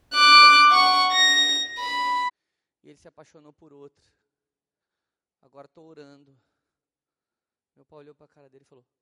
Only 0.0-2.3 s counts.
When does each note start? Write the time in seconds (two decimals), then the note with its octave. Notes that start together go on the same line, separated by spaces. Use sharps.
0.14 D6 F#6
0.71 F#5 C#6
1.12 A#6
1.79 B5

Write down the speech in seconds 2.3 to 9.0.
E ele se apaixonou por outro. Agora estou orando. Meu pai olhou para a cara dele e falou: